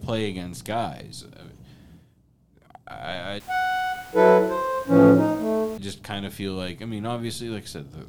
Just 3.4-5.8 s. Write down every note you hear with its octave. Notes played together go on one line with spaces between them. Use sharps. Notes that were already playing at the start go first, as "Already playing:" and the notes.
F#5
F#3 E4 A4 B4
C5
A2 E3 F3 C#4
D#4
A3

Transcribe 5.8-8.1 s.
just kind of feel like I mean, obviously, like I said, th-